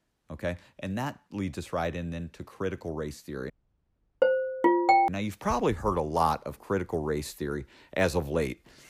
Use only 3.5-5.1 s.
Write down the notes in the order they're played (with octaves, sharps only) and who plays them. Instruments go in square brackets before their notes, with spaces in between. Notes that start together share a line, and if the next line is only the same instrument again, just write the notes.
[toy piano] C5
F4
G5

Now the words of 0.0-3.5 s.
Okay? And that leads us right in then to critical race theory.